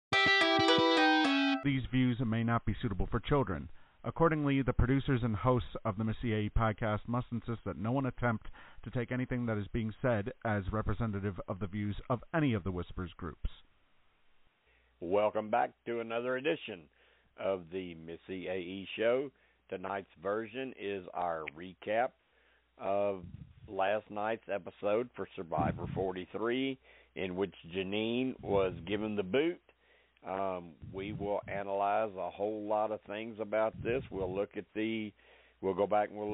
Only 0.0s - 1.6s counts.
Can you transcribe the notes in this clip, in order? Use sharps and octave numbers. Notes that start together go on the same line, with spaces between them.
G4 E5
G4
E4 G4
E4
B4
E4
D#4 G5
C#4 E5